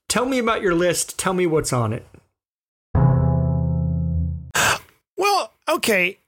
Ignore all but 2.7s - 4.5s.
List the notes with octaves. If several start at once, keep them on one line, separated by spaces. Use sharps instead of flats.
E2 C3 E3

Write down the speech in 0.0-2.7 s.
Tell me about your list. Tell me what's on it.